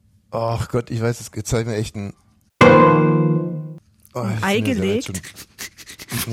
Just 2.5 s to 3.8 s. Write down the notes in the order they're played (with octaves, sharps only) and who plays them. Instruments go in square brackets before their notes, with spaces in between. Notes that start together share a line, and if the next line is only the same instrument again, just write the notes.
[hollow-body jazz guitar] D#3 F3 A#3 B4 C5